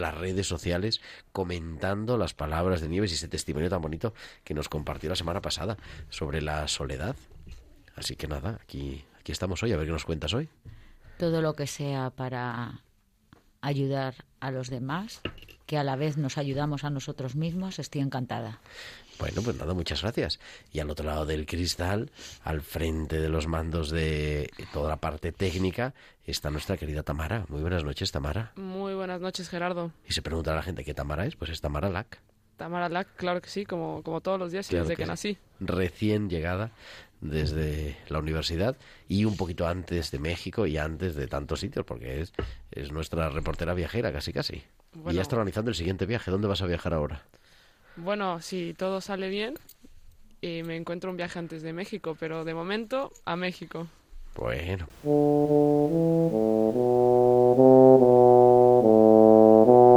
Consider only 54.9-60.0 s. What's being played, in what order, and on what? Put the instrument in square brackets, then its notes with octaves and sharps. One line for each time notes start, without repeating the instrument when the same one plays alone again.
[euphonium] D3
D3
E3
A2
B2
C3
B2
A2
B2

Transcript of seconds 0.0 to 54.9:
en las redes sociales comentando las palabras de Nieves y ese testimonio tan bonito que nos compartió la semana pasada sobre la soledad. Así que nada, aquí, aquí estamos hoy, a ver qué nos cuentas hoy. Todo lo que sea para ayudar a los demás, que a la vez nos ayudamos a nosotros mismos, estoy encantada. Bueno, pues nada, muchas gracias. Y al otro lado del cristal, al frente de los mandos de toda la parte técnica, está nuestra querida Tamara. Muy buenas noches, Tamara. Muy buenas noches, Gerardo. Y se pregunta a la gente qué Tamara es, pues es Tamara Lack. Tamara Lack, claro que sí, como, como todos los días y desde que, nací. Recién llegada desde la universidad y un poquito antes de México y antes de tantos sitios, porque es, es nuestra reportera viajera, casi casi. y ya está organizando el siguiente viaje. ¿Dónde vas a viajar ahora? Bueno, si todo sale bien, y me encuentro un viaje antes de México, pero de momento a México. Bueno,